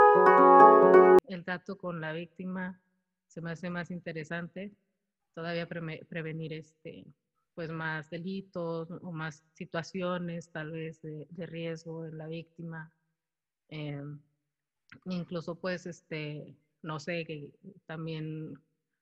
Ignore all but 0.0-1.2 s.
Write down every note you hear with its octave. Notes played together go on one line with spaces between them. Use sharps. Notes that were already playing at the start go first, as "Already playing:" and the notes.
Already playing: G#4 B4
F#3
F#4
C#4
A3 G#4
F#3
F#4